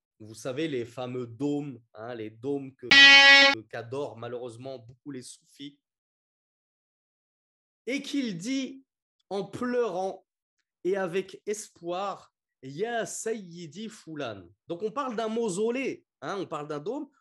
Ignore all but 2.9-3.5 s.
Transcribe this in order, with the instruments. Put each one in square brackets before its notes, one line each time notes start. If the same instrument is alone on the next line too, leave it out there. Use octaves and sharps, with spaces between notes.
[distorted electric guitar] C#4